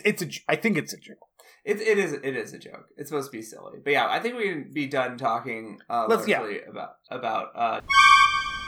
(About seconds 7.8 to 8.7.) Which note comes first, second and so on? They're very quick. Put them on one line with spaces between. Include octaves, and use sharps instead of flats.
C#6 G6 D6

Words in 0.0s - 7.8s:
it's a I think it's a joke. It, it is it is a joke. It's supposed to be silly, but yeah, I think we can be done talking uh, Let's- yeah. about about uh,